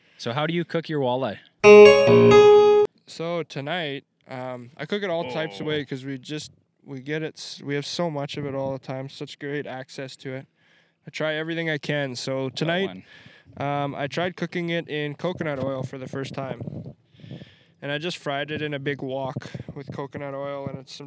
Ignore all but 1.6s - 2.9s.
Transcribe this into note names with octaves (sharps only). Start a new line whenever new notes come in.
G#3
C#5
A#1
G#4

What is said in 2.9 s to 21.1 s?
So tonight, um, I cook it all types of Oh. way because we just we get it. We have so much of it all the time. Such great access to it. I try everything I can. So tonight, um, I tried cooking it in coconut oil for the first time, and I just fried it in a big wok with coconut oil and it's some